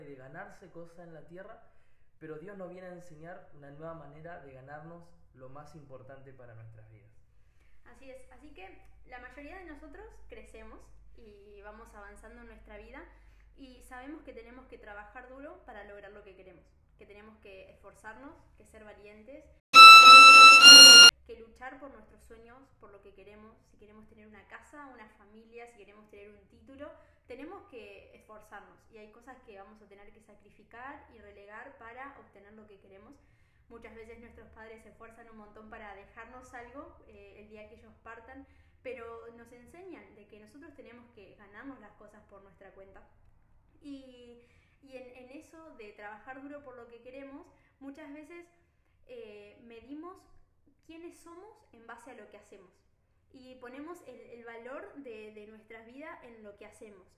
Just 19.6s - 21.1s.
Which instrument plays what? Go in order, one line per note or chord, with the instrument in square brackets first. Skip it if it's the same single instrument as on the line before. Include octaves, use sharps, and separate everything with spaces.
[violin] E6
E6
F6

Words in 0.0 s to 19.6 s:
de ganarse cosas en la tierra, pero Dios nos viene a enseñar una nueva manera de ganarnos lo más importante para nuestras vidas. Así es, así que la mayoría de nosotros crecemos y vamos avanzando en nuestra vida y sabemos que tenemos que trabajar duro para lograr lo que queremos, que tenemos que esforzarnos, que ser valientes,